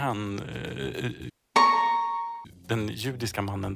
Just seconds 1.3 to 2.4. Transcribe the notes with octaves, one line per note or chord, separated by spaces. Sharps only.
A#5 C#6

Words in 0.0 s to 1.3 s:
han, eh,